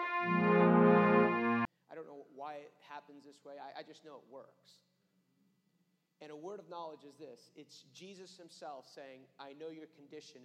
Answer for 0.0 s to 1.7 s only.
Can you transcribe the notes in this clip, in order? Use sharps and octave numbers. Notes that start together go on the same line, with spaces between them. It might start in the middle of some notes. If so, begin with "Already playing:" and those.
Already playing: F4
A#2 F3 G#3
F4
A#2 A#3